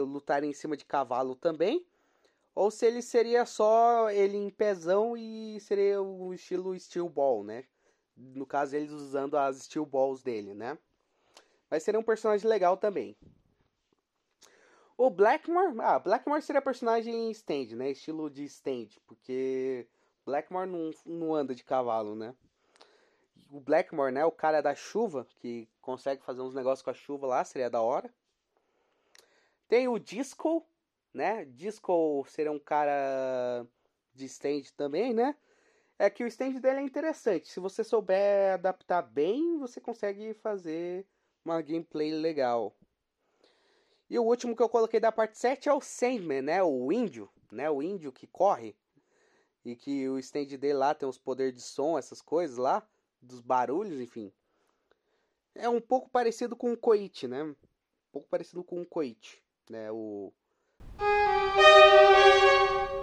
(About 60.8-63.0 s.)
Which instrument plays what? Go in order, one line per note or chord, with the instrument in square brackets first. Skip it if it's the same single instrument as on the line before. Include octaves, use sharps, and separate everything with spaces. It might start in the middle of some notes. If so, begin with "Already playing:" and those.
[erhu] G#4
G4
[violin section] D#5
C#5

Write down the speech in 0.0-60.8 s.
lutar em cima de cavalo também, ou se ele seria só ele em pezão e seria o estilo steel ball, né? No caso eles usando as steel balls dele, né? Mas seria um personagem legal também. O Blackmore, ah, Blackmore seria personagem stand, né? Estilo de stand, porque Blackmore não, não anda de cavalo, né? O Blackmore, né? O cara da chuva, que consegue fazer uns negócios com a chuva lá, seria da hora. Tem o Disco, né? Disco seria um cara de stand também, né? É que o stand dele é interessante. Se você souber adaptar bem, você consegue fazer uma gameplay legal. E o último que eu coloquei da parte 7 é o Sandman, né? O índio, né? O índio que corre e que o stand dele lá tem os poderes de som, essas coisas lá, dos barulhos, enfim. É um pouco parecido com o Koichi, né? Um pouco parecido com o Koichi, né? O